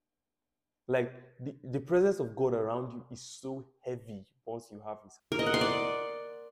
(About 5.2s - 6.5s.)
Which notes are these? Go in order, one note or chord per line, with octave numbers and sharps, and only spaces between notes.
A#4
D#5
F#5
C6
D5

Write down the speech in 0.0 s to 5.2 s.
Like the, the presence of God around you is so heavy once you have his